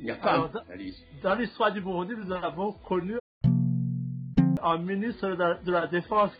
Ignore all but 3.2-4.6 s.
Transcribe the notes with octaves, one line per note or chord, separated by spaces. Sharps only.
C3 F3 A#3
D3 F3 C4